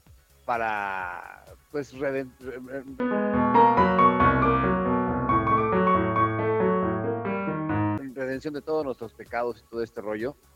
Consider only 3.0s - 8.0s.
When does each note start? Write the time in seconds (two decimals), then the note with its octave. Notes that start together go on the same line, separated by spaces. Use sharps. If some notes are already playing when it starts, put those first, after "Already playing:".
Already playing: B3
3.11 G#3
3.33 B2
3.54 A#3 A#5
3.77 F#3 B5
3.99 B2 C#6
4.20 C2 C#6
4.42 A#3 D6
4.64 F#3
4.85 B2
5.07 C2
5.29 A2 C#6
5.47 A3 C#6
5.58 D6
5.72 F#3
5.87 C#6
5.95 A2
6.16 A2 C#6
6.39 A3
6.60 F#3
6.82 A2
7.04 A#3
7.25 G3
7.47 D#3
7.69 G#2